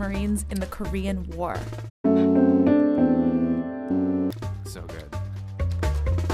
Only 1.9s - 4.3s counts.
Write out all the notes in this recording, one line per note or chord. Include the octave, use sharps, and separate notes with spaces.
F#2 A3
C4
D4
E2 C4
F#2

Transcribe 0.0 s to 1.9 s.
Marines in the Korean War.